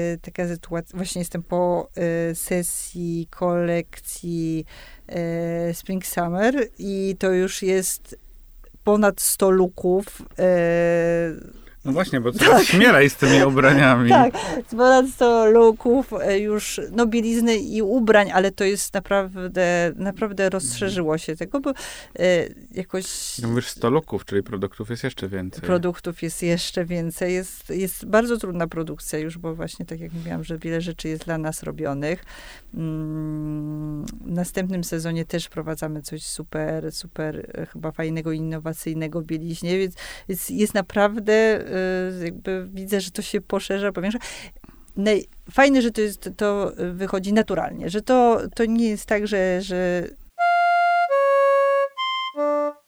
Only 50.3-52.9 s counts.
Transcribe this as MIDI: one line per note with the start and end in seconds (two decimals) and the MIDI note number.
50.39 51.04 77
51.10 51.84 73
51.98 52.28 84
52.37 52.68 62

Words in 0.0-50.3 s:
taka sytuacja, właśnie jestem po sesji kolekcji y, Spring Summer i to już jest ponad 100 luków. E, no właśnie, bo coraz tak. śmielej z tymi ubraniami. tak, ponad 100 luków e, już, no bielizny i ubrań, ale to jest naprawdę, naprawdę rozszerzyło się tego, bo e, jakoś... No mówisz 100 luków, czyli produktów jest jeszcze więcej. Produktów jest jeszcze więcej. Jest, jest bardzo trudna produkcja już, bo właśnie tak jak mówiłam, że wiele rzeczy jest dla nas robionych. Mm, w następnym sezonie też wprowadzamy coś super, super e, chyba fajnego, innowacyjnego w bieliźnie, więc jest, jest naprawdę jakby widzę, że to się poszerza, powiększa. Fajne, że to, jest, to wychodzi naturalnie, że to, to nie jest tak, że, że